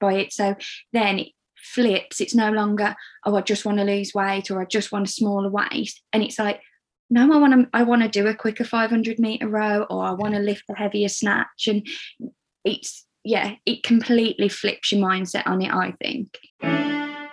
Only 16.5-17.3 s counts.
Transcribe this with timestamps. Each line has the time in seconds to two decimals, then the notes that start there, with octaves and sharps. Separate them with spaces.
16.62 E3 A3 C#4 D4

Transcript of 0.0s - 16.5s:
by it. So then it flips. It's no longer, oh, I just want to lose weight or I just want a smaller waist. And it's like, no, I want to I want to do a quicker 500 meter row or I want to lift a heavier snatch. And it's yeah, it completely flips your mindset on it, I think.